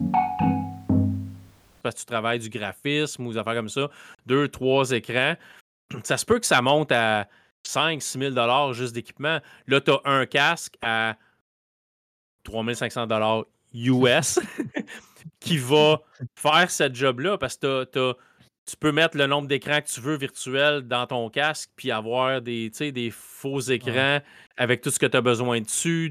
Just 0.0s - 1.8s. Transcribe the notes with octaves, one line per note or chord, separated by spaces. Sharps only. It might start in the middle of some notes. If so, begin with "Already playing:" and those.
Already playing: F#2 D#3 F#3 A#3 C#4
F#5 G#5
G2 E3 G#3 C4 F#5 G#5
G2 E3 G#3 C4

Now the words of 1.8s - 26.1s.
parce que tu travailles du graphisme ou des affaires comme ça. Deux, trois écrans. Ça se peut que ça monte à 5 6 000 juste d'équipement. Là, tu as un casque à 3 500 US qui va faire ce job-là parce que tu peux mettre le nombre d'écrans que tu veux virtuel dans ton casque puis avoir des, des faux écrans avec tout ce que tu as besoin dessus.